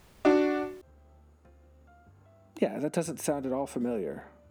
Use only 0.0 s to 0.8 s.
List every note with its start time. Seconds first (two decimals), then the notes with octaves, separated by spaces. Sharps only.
0.25 D4 F#4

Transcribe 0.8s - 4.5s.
yeah, that doesn't sound at all familiar.